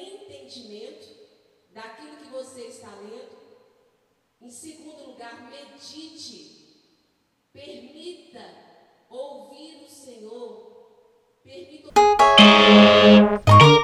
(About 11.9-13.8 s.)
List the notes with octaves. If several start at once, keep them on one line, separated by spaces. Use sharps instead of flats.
G#4
G#4 C#5 E5
G#3 C5 D#5
G#2 D#5 A#5 C#6
D3 A#4 A#5 D6